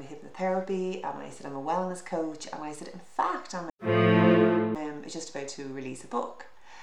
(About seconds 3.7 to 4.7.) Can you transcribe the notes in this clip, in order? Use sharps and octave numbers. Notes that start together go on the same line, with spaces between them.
A2 F3 A3